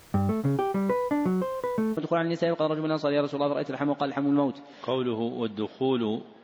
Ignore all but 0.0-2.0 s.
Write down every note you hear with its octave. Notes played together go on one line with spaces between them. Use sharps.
G2
A3
C#3
G4
G3
B4
D4
F#3
C5
B4
A3